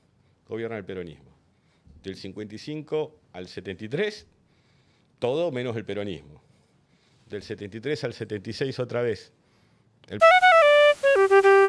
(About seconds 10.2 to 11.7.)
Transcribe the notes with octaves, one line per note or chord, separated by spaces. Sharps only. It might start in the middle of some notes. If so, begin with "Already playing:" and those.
E5
F#5
F#5
E5
D5
C#5
G4
G4
G4